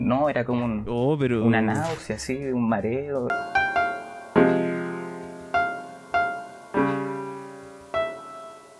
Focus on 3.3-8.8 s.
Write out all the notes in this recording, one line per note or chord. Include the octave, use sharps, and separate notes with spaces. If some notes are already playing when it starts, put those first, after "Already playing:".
Already playing: F5
G5
F5
C3 F3 G#3
F5
F5
C#3 G3
E5